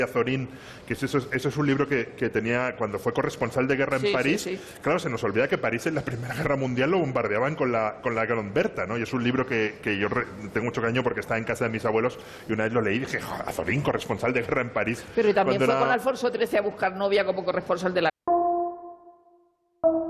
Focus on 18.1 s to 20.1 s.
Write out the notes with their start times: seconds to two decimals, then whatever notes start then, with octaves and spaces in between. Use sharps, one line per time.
18.28 F4
19.84 E4